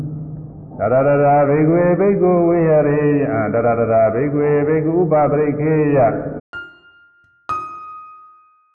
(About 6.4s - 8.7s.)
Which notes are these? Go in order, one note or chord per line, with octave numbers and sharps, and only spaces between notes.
F6
D#6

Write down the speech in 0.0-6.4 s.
ဒါရဒရာဘေကွေဘိက္ခုဝေယရေအာဒါရဒရာဘေကွေဘိက္ခုဥပပရိခေယ